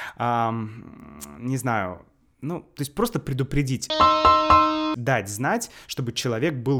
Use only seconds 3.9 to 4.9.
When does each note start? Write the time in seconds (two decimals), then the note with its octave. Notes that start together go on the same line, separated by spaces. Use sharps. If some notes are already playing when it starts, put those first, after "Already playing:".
Already playing: D#4
4.00 C6 E6
4.25 C6 E6
4.50 C6 E6